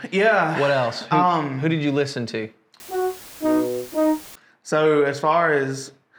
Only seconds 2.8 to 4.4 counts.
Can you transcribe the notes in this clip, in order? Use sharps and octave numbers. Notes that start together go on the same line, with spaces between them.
F#4
B2 B3 D#4
D#4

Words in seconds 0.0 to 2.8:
Yeah. What else? Who, Um, who did you listen to?